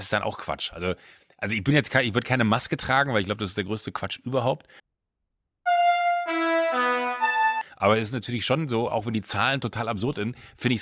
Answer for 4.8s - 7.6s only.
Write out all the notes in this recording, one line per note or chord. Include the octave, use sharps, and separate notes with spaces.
F5
E4
B3
A5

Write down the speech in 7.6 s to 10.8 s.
Aber es ist natürlich schon so, auch wenn die Zahlen total absurd sind, finde ich